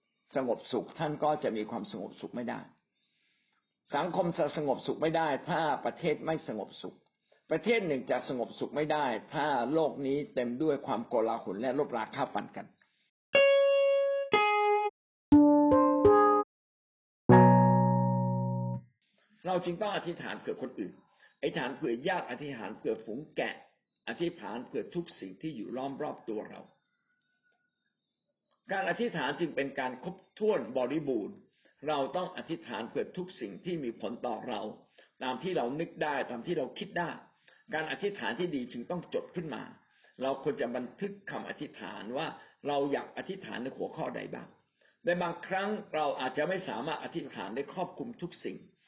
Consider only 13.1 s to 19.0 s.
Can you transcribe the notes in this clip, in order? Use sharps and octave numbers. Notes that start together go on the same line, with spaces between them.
C#5
G#4
D4
C5
G#4
B2 F#3 C#5 G#5 A#5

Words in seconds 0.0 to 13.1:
สงบสุข ท่านก็จะมีความสงบสุขไม่ได้สังคมจะสงบสุขไม่ได้ ถ้าประเทศไม่สงบสุขประเทศหนึ่งจะสงบสุขไม่ได้ ถ้าโลกนี้เต็มด้วยความโกลาหลและลบราค่าฟันกัน